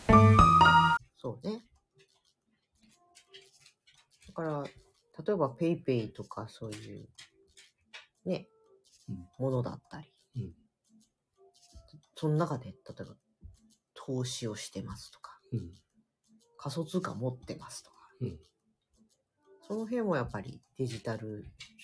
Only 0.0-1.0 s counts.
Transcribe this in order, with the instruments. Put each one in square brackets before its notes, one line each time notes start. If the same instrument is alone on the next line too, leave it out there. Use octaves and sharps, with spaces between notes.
[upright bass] D2 G#2 [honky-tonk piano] A3 D6
[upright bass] F2 E3 [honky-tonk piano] D#6
[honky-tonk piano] A#5 F6